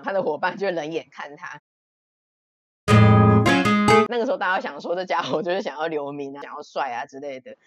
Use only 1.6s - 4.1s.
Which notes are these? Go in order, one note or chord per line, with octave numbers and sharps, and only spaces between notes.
F2 A2 G#3
F#3 C#4 F4
G#3
A3 G#4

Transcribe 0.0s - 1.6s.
他的伙伴就冷眼看他。